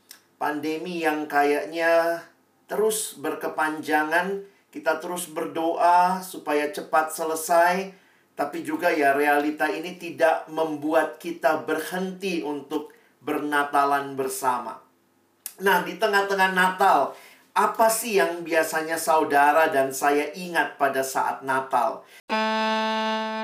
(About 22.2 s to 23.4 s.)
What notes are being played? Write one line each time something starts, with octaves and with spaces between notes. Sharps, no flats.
A3